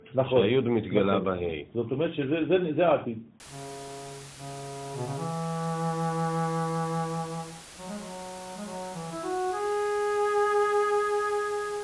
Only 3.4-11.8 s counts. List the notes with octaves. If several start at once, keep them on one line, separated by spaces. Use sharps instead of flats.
C#3
C#3
B2
C#3
E3
F#3
G#3
F#3
G#3
F#3
E3
E4
F#4
G#4